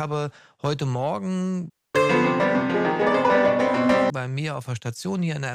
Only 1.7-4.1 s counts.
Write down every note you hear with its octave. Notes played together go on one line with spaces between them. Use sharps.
D3 C5
F3 B3
C3
G3 B3
C3
F3 G#3
D#3
G#3 B3
D5
C3 C5
B4
G3 B3 D4
B2 D4
B3 C4
B2 C4
G3 C4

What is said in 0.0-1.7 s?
habe heute Morgen